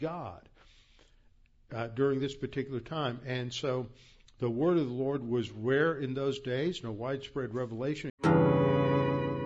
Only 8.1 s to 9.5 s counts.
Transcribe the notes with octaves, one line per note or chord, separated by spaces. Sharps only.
E2 G2 C#3 B4 F5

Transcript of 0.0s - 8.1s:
God uh, during this particular time. And so the word of the Lord was rare in those days, no widespread revelation.